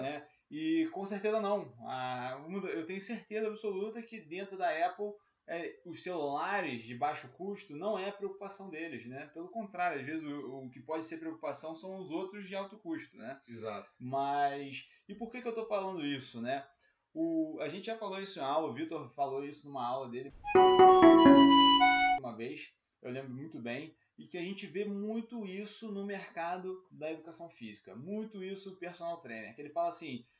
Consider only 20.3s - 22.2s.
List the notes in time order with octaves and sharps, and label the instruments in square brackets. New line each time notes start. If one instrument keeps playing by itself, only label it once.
[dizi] G#5
[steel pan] F#4 [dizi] B5
[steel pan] F#4
[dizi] C#6
[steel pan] E4
[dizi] B5
[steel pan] C#4
[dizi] B5
F#5